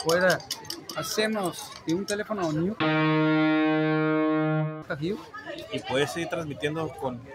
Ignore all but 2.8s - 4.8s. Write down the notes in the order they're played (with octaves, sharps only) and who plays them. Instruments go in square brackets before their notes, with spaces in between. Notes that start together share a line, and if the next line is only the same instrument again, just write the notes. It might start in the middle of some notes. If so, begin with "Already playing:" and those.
[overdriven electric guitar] D#3 D#4